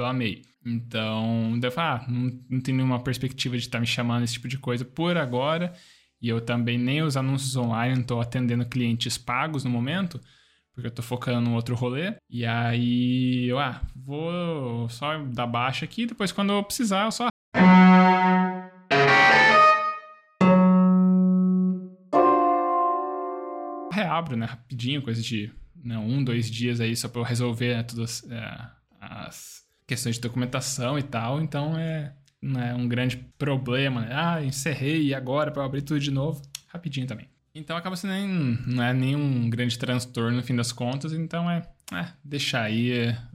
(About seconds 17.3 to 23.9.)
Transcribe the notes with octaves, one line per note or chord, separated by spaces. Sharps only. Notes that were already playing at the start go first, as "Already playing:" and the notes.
F#3
C#3
G4 C#5
D2 A4
D#5
F#3
D4 F4 F#4 C5